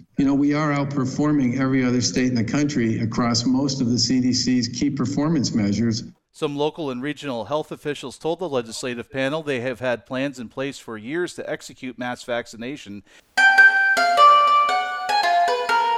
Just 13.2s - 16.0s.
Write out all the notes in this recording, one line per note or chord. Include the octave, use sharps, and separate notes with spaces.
G5
G6
F5
D5
D5
F#5
G#5
F4
B4
A#4